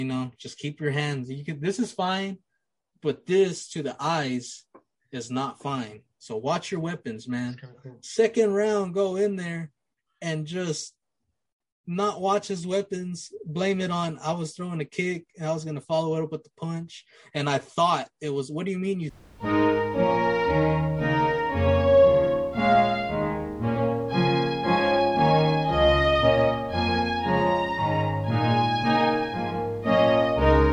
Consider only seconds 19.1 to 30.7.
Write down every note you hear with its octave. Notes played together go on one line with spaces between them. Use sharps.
G#2 G#3 D#4 A#4
A#2 F3 A#3 C#4 A#4
D#2 D#3 C#4
C#3 A#3 D#4 A#4
F2 C#3 A#3 C#4 C#5
D#2 C#3 F3
A#2 G#3 C#4 F5
D#2 D#3 G#3
A#2 A#3 C#4
C#3 F3 A#3 G#5
G#2 F3 C#4 G#5
D#2 D#3 A#3 C#4 G#5
C#2 C#3 F3 D#5
A#2 A#3 C#4
F2 F3 A#3 G#5
C#3 F3 G#3 C#4 A#5
G#2 D#3 C#4
A#2 G#3 D#4 G#5
C#3 A#3 D#4
G#2 F3 A#3
A#2 F3 A#3 C#4 D#5
C#2 C#3 G#3 D#4 A#4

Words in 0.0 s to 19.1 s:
know, just keep your hands. You can. This is fine, but this to the eyes is not fine. So watch your weapons, man. It's kind of cool. Second round, go in there and just not watch his weapons. Blame it on I was throwing a kick and I was gonna follow it up with the punch, and I thought it was. What do you mean you